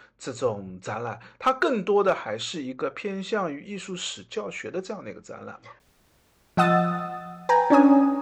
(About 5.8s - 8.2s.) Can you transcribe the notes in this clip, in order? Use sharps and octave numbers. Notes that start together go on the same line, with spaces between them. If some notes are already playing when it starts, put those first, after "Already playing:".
F3 D#5 F#5 D#6 E6 A6
B4 G5 G#5 A#5
C#4 D4 C#5 G#5 D#6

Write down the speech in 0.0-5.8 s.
这种展览，它更多的还是一个偏向于艺术史教学的这样的一个展览嘛。